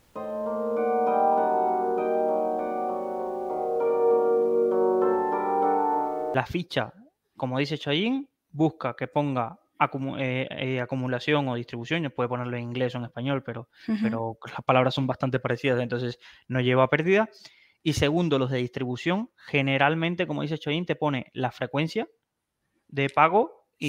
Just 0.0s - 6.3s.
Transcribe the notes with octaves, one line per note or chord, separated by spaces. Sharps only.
A2 C5 D#5
A#3
D#4 D5 F#5
G3 D#5 G5
A#5
F#2 F#5 A5
A#3
D#4 D#5 G5
F#3
C3 D5 F#5
F#3
C3
D#3
F#2 A#4 D5
A#3
F#2
F#3
G2 A4 C5
G3 G4 A#4
D4 F#4 A4
D#3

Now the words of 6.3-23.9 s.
la ficha, como dice Chayin, busca que ponga eh, eh, acumulación o distribución, puede ponerlo en inglés o en español, pero, pero las palabras son bastante parecidas, entonces no lleva pérdida. Y segundo, los de distribución, generalmente, como dice Choyin, te pone la frecuencia de pago e